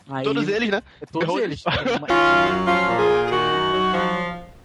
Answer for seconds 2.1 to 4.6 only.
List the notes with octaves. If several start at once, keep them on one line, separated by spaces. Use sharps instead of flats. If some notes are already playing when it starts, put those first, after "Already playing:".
Already playing: D#3 C#4 F4
F#2
F#3
F3 C#4 F4
A#2
F4 G#4
A#2
G#4
D#3 D#4 F#4
F#2
F#3
F3